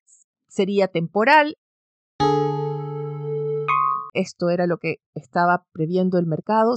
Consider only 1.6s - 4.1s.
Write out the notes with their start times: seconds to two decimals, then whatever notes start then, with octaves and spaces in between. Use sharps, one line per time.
2.20 D3 G#4 A4
3.68 C6 C#6 D#6